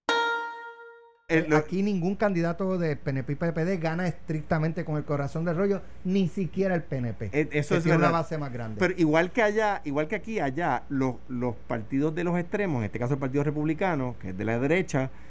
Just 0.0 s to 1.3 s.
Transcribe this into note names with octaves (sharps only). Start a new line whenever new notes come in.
A#4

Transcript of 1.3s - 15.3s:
eh, lo- Aquí ningún candidato de PNP y PPD gana estrictamente con el corazón del rollo, ni siquiera el PNP. Eh, eso que es tiene una base más grande. pero igual que allá, igual que aquí, allá, los, los partidos de los extremos, en este caso el Partido Republicano, que es de la derecha,